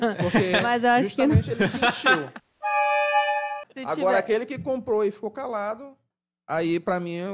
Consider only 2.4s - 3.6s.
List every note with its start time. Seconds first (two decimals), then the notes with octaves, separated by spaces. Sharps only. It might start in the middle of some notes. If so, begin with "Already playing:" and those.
2.63 D5 G#5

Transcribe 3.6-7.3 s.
Se Agora, tiver- aquele que comprou e ficou calado, aí pra mim